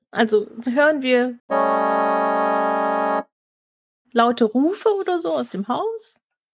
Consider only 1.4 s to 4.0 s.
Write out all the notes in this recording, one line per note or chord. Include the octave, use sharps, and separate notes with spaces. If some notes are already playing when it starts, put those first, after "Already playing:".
G3 A3 C#4 C#5 D#5